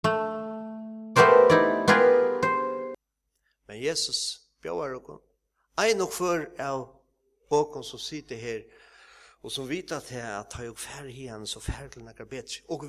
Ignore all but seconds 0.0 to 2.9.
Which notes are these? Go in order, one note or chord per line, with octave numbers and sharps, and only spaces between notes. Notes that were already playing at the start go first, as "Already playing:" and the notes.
A3
A3 B3 G4 A#4 C5 D5
D#4 E4 D5
B3 F4 G4 G#4 A#4 B4
C5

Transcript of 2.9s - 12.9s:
Men Jesus bjør okon, ei nok før av okon som sitter her, og som vita til at tøy jo færre hien, så færre til nekka bedre, og